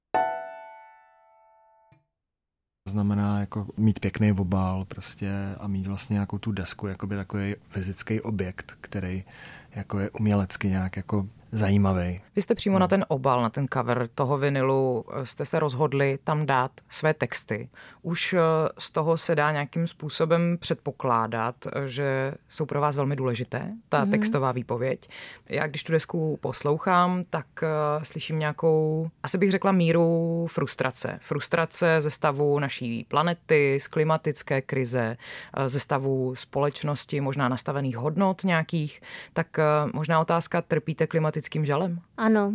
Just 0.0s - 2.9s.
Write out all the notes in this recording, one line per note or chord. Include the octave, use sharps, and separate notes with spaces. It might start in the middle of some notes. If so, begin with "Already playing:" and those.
E5 F#5 A5